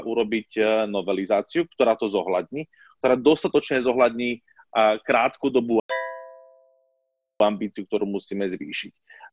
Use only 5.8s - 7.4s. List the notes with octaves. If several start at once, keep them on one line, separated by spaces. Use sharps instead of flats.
C5 E5 B5 G#6 A#6 B6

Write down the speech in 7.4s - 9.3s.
ambíciu, ktorú musíme zvýšiť.